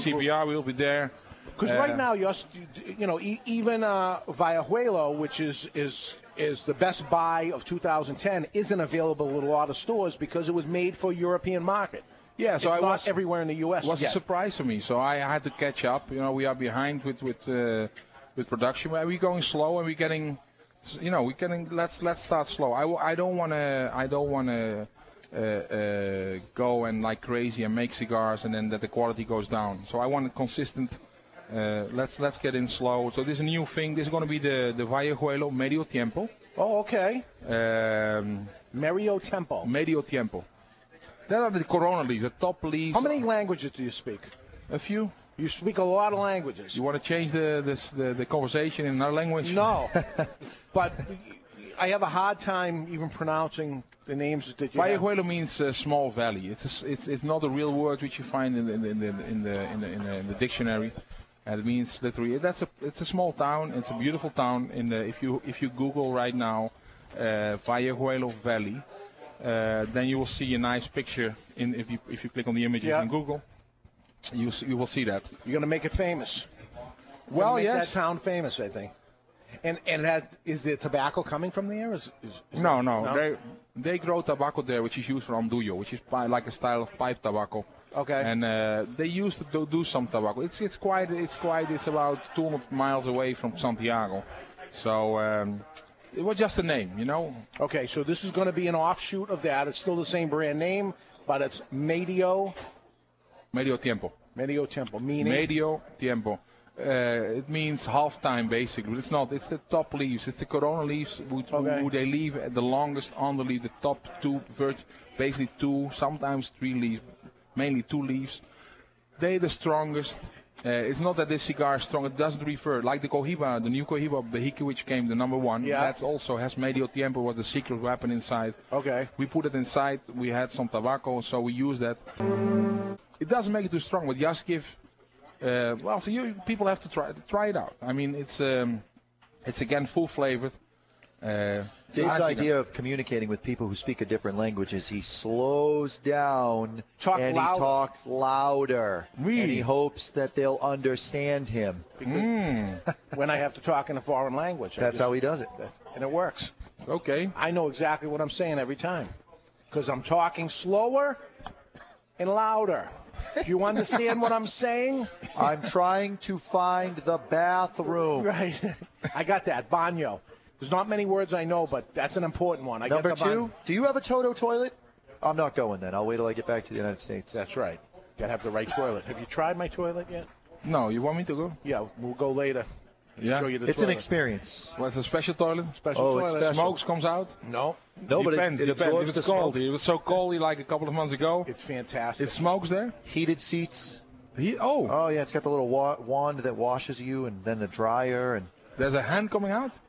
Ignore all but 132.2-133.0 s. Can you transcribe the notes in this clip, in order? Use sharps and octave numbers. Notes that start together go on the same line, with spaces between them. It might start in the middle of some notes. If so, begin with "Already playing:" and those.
Already playing: A2 G3